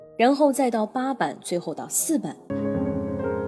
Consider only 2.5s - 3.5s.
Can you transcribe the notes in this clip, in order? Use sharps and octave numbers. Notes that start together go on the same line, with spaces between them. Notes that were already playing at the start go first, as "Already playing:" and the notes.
Already playing: G#2 C#3 C#5
G#3
C#5
F2
C#5
F2
C#3 C5
C5
G#3 A#4